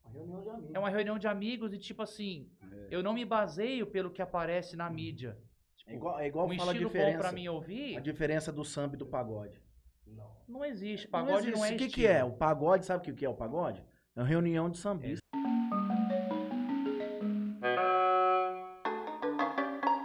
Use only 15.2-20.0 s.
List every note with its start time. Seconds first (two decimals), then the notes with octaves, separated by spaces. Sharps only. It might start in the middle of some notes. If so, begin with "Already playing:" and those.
15.33 C#4
15.45 A#3
15.72 G3
15.90 A3
16.10 C#5
16.31 D#4
16.51 B3
16.69 C#4
16.86 G#4
17.00 D#5
17.21 G#3
17.63 B2
17.77 F#3
18.85 A3 F#4 G#4
19.07 D#4
19.22 D3 B4
19.39 D#3 C#4 F5
19.58 C#4 G4 D5
19.83 C#4 A#5